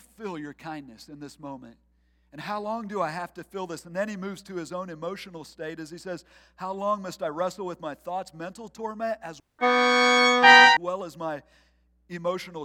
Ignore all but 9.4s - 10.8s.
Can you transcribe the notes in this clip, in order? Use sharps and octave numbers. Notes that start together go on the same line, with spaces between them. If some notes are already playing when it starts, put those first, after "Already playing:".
B3 D4 G5 C#6
B4 G5 A#5 B5